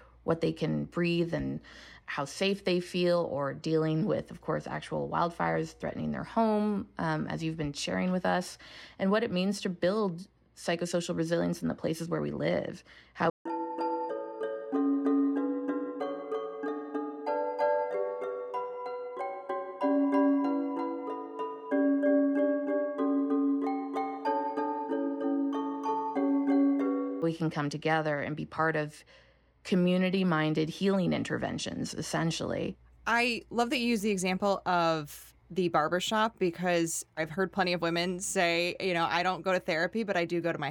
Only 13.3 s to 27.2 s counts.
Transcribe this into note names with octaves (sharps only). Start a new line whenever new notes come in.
E4 B4 E5 A5
E4 B4 E5 A5
A4 C#5 E5
A4 C#5 E5
C#4 F#4 A4 E5
C#4 F#4 A4 E5
D4 F#4 B4 E5
D4 F#4 B4 E5
A4 C#5 F#5 C#6
A4 C#5 F#5 C#6
D4 A4 E5
D4 A4 E5
B4 D5 F#5 A5
B4 D5 F#5 A5
G4 B4 E5
G4 B4 E5
B4 F#5 B5
B4 F#5 B5
F#4 C#5 G5
F#4 C#5 G5
C#4 G4 D5 F#5 B5
C#4 G4 D5 F#5 B5
E4 B4 F#5 B5
E4 B4 F#5 B5
A4 E5 B5
A4 E5 B5
C#4 G4 D5
C#4 G4 D5
D4 G4 D5
D4 G4 D5
C#4 F#4 A4
C#4 F#4 A4
F#4 A4 E5 G5
F#4 A4 E5 G5
D4 A4 C#5 E5 A5
D4 A4 C#5 E5 A5
C#4 E4 A4 C#5
C#4 E4 A4 C#5
A4 E5 A5 C#6
A4 E5 A5 C#6
C#4 G4 C#5 F#5
C#4 G4 C#5 F#5
G4 B4 E5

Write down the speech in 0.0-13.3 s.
what they can breathe and how safe they feel, or dealing with, of course, actual wildfires threatening their home, um, as you've been sharing with us, and what it means to build psychosocial resilience in the places where we live, how